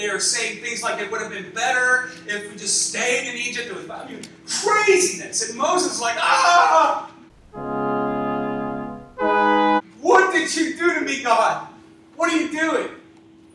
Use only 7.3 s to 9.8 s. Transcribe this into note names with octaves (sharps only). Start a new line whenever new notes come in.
C#3 G#3 B3 F4 G#4
G#3 D#4 G#4 B4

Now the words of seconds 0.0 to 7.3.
They are saying things like it would have been better if we just stayed in Egypt. It was, I mean, craziness. And Moses is like, ah,